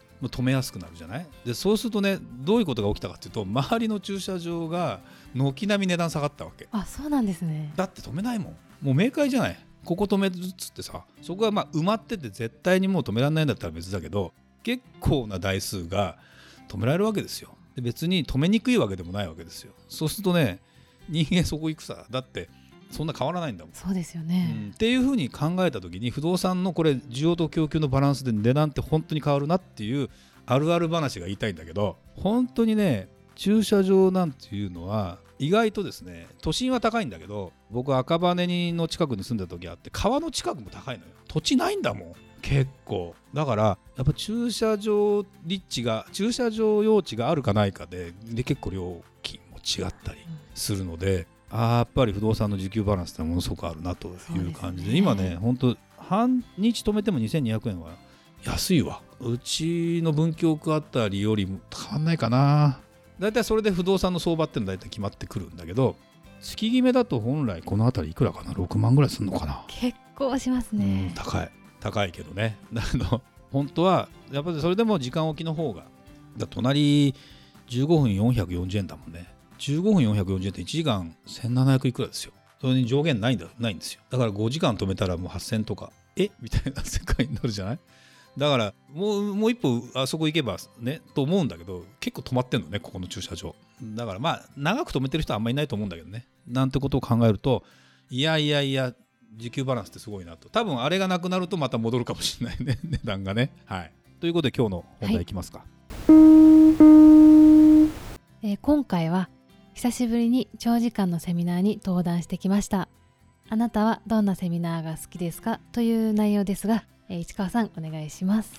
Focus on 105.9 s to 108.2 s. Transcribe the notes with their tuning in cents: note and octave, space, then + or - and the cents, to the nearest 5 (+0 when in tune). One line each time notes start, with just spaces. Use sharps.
D#4 +10
D#4 -20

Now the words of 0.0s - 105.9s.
もう止めやすくなるじゃない？でそうするとねどういうことが起きたかっていうと周りの駐車場が軒並み値段下がったわけ。あそうなんですね。だって止めないもん。もう明快じゃない？ここ止めるっつってさ。そこがまあ埋まってて絶対にもう止められないんだったら別だけど結構な台数が止められるわけですよ。で別に止めにくいわけでもないわけですよ。そうするとね人間そこ行くさ。だってそんな変わらないんだもん。そうですようん。ね、っていうふうに考えた時に不動産のこれ需要と供給のバランスで値段って本当に変わるなっていうあるある話が言いたいんだけど本当にね駐車場なんていうのは意外とですね都心は高いんだけど僕赤羽の近くに住んでた時あって川の近くも高いのよ。土地ないんだもん。結構。だからやっぱ駐車場立地が駐車場用地があるかないかでで結構料金も違ったりするので、やっぱり不動産の需給バランスってものすごくあるなという感じでね。今ね本当半日止めても2200円は 安いわ。うちの文京区あたりよりも変わんないかな。だいたいそれで不動産の相場ってのは大体決まってくるんだけど 月決めだと本来この辺りいくらかな？6万ぐらいするのかな？結構しますうんね、高い。高いけどね。だけど本当はやっぱりそれでも時間置きの方がだ隣 15分440円だもんね 15分440円って1時間1700いくらですよ。それに上限ないんだないんですよ。だから5時間止めたらもう8000とかえみたいな世界になるじゃない？だからもうもう一歩あそこ行けばねと思うんだけど結構止まってんのねここの駐車場。だからまあ長く止めてる人はあんまりいないと思うんだけどね。なんてことを考えるといやいやいや時給バランスってすごいなと。多分あれがなくなるとまた戻るかもしれないね値段がね。はい。ということで今日の本題いきますか、